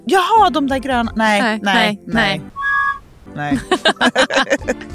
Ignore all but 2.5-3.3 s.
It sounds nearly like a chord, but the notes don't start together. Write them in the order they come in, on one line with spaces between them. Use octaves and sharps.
C#6 D6 G#6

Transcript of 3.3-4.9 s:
nej, nej.